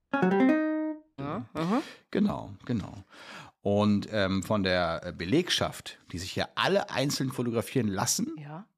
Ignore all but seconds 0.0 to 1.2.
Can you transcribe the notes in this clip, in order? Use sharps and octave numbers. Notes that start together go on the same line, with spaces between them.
C#4
F#3
G3
C4
D#4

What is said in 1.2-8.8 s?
Ja. Mhm. Genau, genau. Und ähm, von der äh, Belegschaft, die sich ja alle einzeln fotografieren lassen Ja.